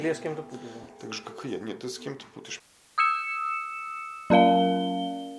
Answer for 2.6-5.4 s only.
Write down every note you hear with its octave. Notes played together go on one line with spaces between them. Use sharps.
D#6 E6 C#7 E7
F#3 C#4 A#4 F5 G7